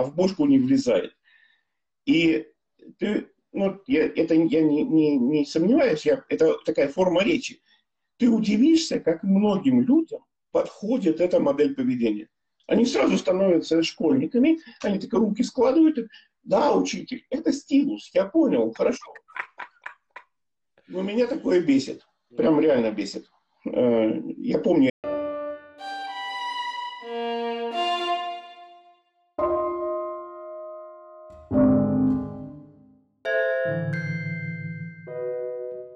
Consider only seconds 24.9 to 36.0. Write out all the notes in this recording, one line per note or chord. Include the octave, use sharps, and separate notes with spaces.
D4
G5
B5
A#3
F4 F5
F4 D#5 C6
G#1 D3 G#3 C4 D5
A4 C5 E5 G#6
A2 D3 E3
G6 C7
F#4 B4 D#5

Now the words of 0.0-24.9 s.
в бошку не влезает. И ты ну, я, это я не, не, не сомневаюсь, я, это такая форма речи. Ты удивишься, как многим людям подходит эта модель поведения. Они сразу становятся школьниками, они так руки складывают, да, учитель, это стилус, я понял, хорошо. Но меня такое бесит, прям реально бесит. Э, я помню,